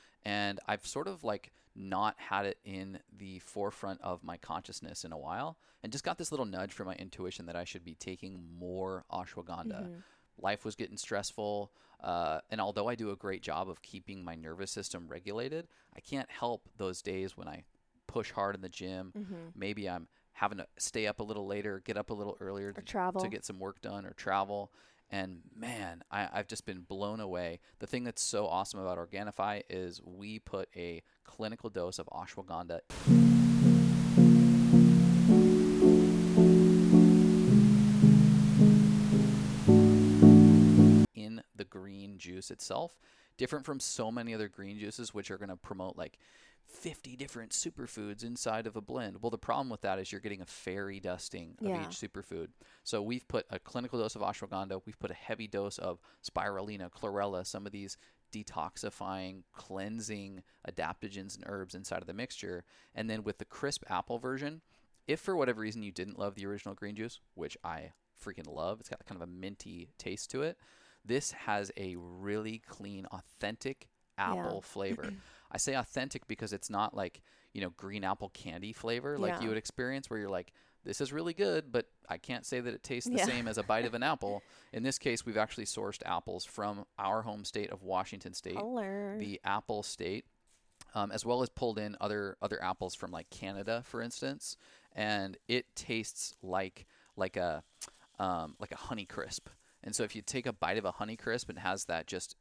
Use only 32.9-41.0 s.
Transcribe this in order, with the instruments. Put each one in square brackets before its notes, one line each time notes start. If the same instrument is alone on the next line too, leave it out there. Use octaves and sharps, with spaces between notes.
[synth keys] C#3 F3 A#3
C#3 F3 A#3
C#3 F3 A#3
C#3 F3 A#3
F3 A3 D4 F#4
F3 A3 D4 F#4
F3 A3 D4 F#4
F3 A3 D4 F#4
C3 D#3 G#3
C3 D#3 G#3
C3 D#3 G#3
C3 D#3 G#3
G#2 E3 A3 D4 F#4
G#2 E3 A3 D4 F#4
G#2 E3 A3 D4 F#4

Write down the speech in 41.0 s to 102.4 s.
in the green juice itself, different from so many other green juices, which are going to promote like 50 different superfoods inside of a blend. Well, the problem with that is you're getting a fairy dusting of Yeah. each superfood. So we've put a clinical dose of ashwagandha, we've put a heavy dose of spirulina, chlorella, some of these detoxifying, cleansing adaptogens and herbs inside of the mixture. And then with the crisp apple version, if for whatever reason you didn't love the original green juice, which I freaking love, it's got kind of a minty taste to it. This has a really clean, authentic apple Yeah. flavor. I say authentic because it's not like, you know, green apple candy flavor like Yeah. you would experience where you're like, this is really good, but I can't say that it tastes the Yeah. same as a bite of an apple. In this case, we've actually sourced apples from our home state of Washington State, Holler. the apple state, um, as well as pulled in other other apples from like Canada, for instance, and it tastes like like a um, like a honey crisp. And so if you take a bite of a honey crisp and has that just